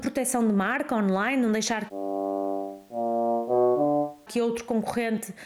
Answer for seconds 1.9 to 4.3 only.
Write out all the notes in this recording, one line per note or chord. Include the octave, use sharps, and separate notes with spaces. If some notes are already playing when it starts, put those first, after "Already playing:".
Already playing: G2
A#2
B2
D3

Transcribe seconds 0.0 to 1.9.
proteção de marca online, não deixar